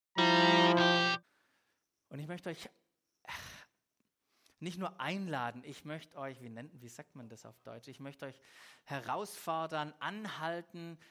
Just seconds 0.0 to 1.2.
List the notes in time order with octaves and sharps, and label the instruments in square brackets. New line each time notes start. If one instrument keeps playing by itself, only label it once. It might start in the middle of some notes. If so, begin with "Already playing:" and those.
[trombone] F3 [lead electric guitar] G3 [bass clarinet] E4 [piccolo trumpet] A#5
[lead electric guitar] B1 G4 [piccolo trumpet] G6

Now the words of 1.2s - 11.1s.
Und ich möchte euch nicht nur einladen, ich möchte euch, wie, nennt, wie sagt man das auf Deutsch, ich möchte euch herausfordern, anhalten,